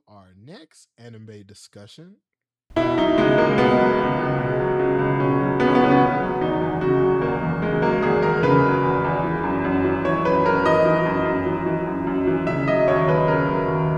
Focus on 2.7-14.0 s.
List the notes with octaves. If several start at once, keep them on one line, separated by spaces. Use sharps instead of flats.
B2 E4
F#3 D#4
C#2 G#3
C#2 A#3
B2 B3
F#3
C#2
C#2
B2
F#3
C#2
C#2
B2 C#4
F#3
C#2 B3
C#4
B3
C#2 C#4
B3
C#3
F#3
E2 D#4
E2
C#3 F#4
F#3
E2 A#3
E2
C#3 G#3
F#3 A#3
E2 G#4
E2 A#4
C#3 B4
F#3
E2
E2
E3
F#2
F#2
E3
E3 C#5
F#2 B4
F#2 A#4
E3 D#5
E3
F#2
F#2
E3
E3
F#2
F#2
E3
C#3 E5
F#3 D#5
D#2 C#5
D#2 B4
C#3 A#4
F#3
D#2